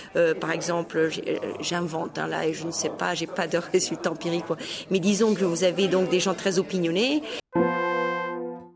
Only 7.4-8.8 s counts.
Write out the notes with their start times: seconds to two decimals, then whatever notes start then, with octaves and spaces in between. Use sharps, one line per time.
7.55 F3 B3 C5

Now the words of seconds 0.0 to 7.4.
euh, par exemple, euh, j'invente hein, là et je ne sais pas, j'ai pas de résultats empiriques, quoi. mais disons que vous avez donc des gens très opinionnés